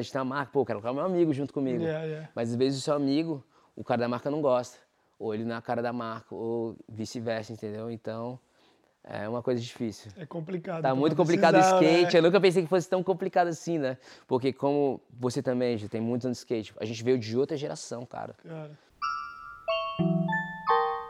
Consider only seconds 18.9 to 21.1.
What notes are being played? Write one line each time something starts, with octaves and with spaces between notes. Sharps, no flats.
D6 E6 F6
E5 C#6 F7 G7
E3 F#3
A5 A6
A#4 G5 A5 C6 C#6 D#6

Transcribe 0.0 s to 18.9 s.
A gente tem uma marca, pô, eu quero colocar meu amigo junto comigo. Yeah, yeah. Mas às vezes o seu amigo, o cara da marca não gosta. Ou ele não é a cara da marca, ou vice-versa, entendeu? Então, é uma coisa difícil. É complicado. Tá tomar muito complicado o skate. né? Eu nunca pensei que fosse tão complicado assim, né? Porque como você também já tem muitos anos de skate, a gente veio de outra geração, cara. Cara,